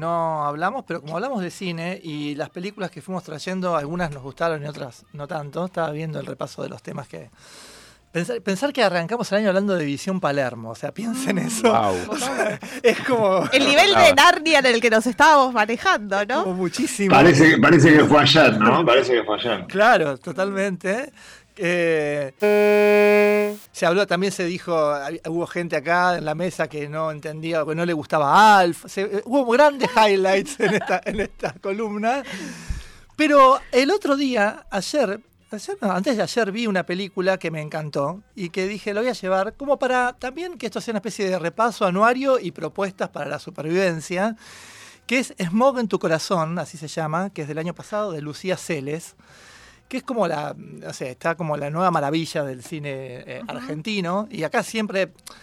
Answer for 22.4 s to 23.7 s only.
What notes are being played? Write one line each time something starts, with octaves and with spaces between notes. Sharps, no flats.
G#3